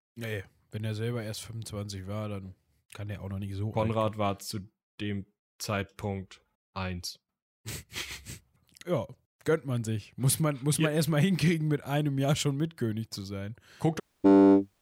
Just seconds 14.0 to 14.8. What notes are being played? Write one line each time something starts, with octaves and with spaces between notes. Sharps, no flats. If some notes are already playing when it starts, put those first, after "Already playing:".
G2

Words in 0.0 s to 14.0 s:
Nee, wenn er selber erst 25 war, dann kann er auch noch nicht so Konrad war zu dem Zeitpunkt eins. ja, gönnt man sich. Muss man, muss man ja. erstmal hinkriegen, mit einem Jahr schon Mitkönig zu sein. Guckt